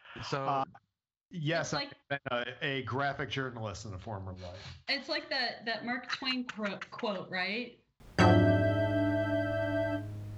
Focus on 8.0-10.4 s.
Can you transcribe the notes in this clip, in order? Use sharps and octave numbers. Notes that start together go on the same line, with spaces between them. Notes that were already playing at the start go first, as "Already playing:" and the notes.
F2 G#2 F#3 D4 E5 G6